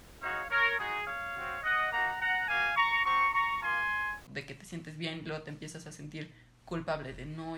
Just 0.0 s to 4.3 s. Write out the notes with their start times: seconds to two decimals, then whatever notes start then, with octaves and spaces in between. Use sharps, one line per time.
0.21 G#3 D#4 F#4 C#5 F5
0.50 A#4 C#5
0.78 G#3 D#4 F#4 G#4
1.06 C#5 F5
1.35 C4 F#4
1.63 D#5 F#5
1.91 A#3 D#4 F#4 F#5 A#5
2.20 F#5 A#5
2.48 A#3 C#4 F#4 F5 G#5
2.76 A#5 C#6
3.05 C4 F#4 A#5 C#6
3.33 A#5 C#6
3.61 A#3 F4 G#5 C6